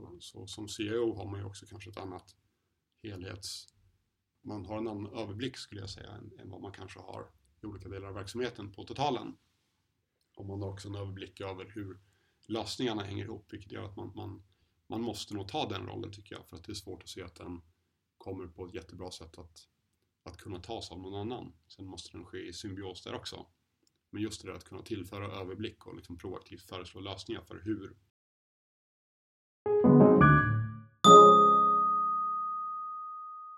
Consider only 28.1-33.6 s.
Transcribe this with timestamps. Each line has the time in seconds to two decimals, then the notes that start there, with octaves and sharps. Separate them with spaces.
29.66 G#4
29.84 D3 F#3 G#3 B3
30.00 F#3 G#3 C4 D#4
30.21 D2 D6 F#6 G#6
30.42 A2
31.04 F3 G#3 C#4 D#6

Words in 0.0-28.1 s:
Så som CEO har man ju också kanske ett annat helhets... Man har en annan överblick skulle jag säga än, än vad man kanske har i olika delar av verksamheten på totalen. Och man har också en överblick över hur lösningarna hänger ihop vilket gör att man, man, man måste nog ta den rollen tycker jag för att det är svårt att se att den kommer på ett jättebra sätt att, att kunna tas av någon annan. Sen måste den ske i symbios där också. Men just det där att kunna tillföra överblick och liksom proaktivt föreslå lösningar för hur,